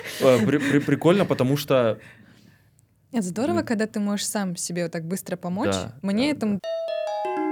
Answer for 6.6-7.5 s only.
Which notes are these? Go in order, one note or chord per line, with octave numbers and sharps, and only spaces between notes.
E5
D#5
G#5
F#4
D#4